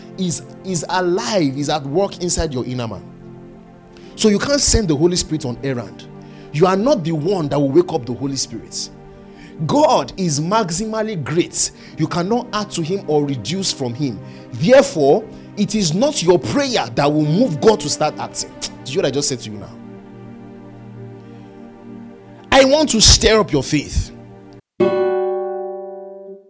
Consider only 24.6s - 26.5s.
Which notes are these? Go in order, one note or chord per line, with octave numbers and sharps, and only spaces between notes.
G3 F#4